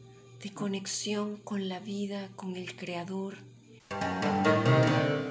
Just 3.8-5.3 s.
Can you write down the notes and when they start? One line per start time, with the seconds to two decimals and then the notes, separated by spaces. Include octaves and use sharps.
3.91 G2
4.01 F#2
4.22 G2 D3
4.44 A2 D#3
4.65 C3 D#3
4.83 C3
4.87 D3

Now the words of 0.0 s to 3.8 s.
de conexión con la vida, con el Creador,